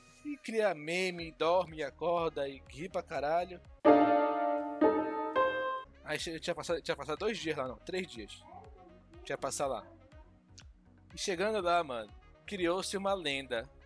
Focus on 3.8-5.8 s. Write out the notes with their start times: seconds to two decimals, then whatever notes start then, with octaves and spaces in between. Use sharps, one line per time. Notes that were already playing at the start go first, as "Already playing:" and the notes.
3.85 D4 D#4 A4 D#5 F5
4.81 D#4 A4
5.36 C5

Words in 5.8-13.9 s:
Aí tinha passado, tinha passado dois dias lá, não, três dias. Tinha passar lá. E chegando lá, mano, criou-se uma lenda